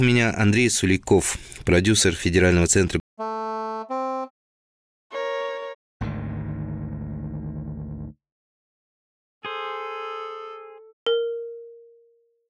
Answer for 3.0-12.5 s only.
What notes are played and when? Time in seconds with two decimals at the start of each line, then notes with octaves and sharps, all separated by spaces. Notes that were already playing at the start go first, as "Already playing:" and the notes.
3.19 A3
3.90 C4
5.12 A#4 C#5
6.01 G#1 D2 G#2 D#3
9.45 G#4 A4 C5
11.06 A#4